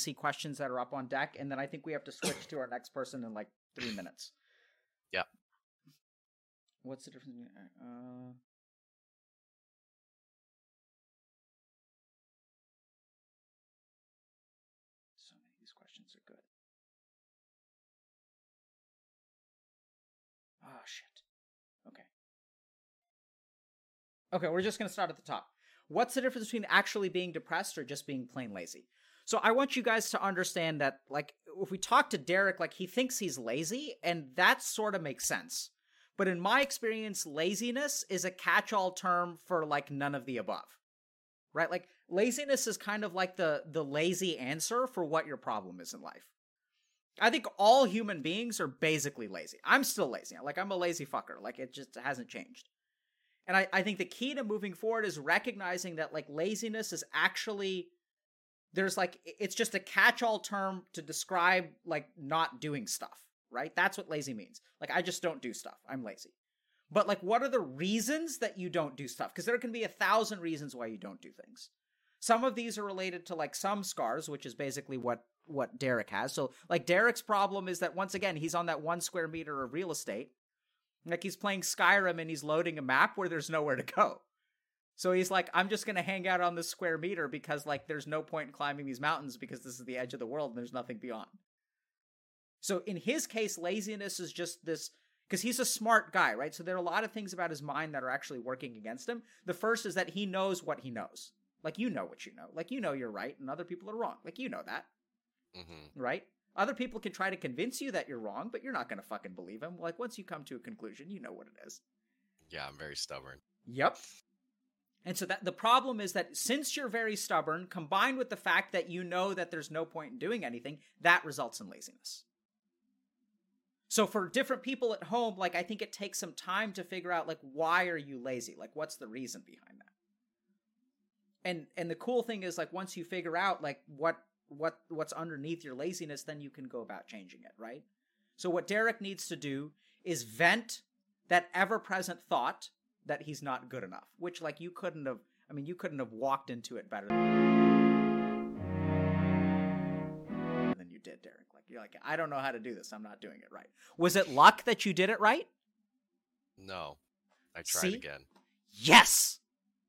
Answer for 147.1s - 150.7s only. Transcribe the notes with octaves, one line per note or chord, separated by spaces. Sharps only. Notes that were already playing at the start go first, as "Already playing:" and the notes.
Already playing: E3 A3 C#4 F4 G#4
F#2 D#3 F#3
E3 G#3 B3 D4 F#4